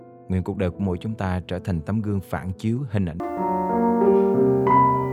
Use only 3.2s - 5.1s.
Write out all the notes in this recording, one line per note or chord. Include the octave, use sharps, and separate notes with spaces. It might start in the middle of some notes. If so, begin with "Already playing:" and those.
Already playing: D4 F4
F#3
A#3
G3
C3
C3 B5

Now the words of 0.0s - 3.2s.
Nguyện cuộc đời của mỗi chúng ta trở thành tấm gương phản chiếu hình ảnh